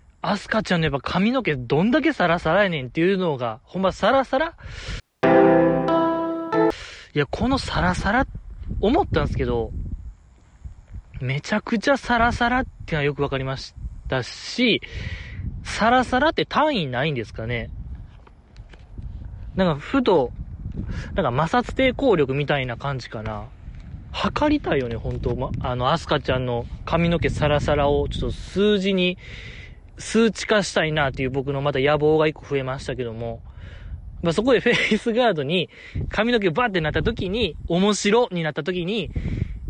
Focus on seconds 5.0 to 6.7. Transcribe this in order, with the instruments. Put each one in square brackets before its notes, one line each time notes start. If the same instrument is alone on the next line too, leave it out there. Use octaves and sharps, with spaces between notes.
[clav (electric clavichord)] C2 C3 E3 G4
E4
E3 A4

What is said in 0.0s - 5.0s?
アスカちゃんのやっぱ髪の毛どんだけサラサラやねんっていうのが、ほんまサラサラ？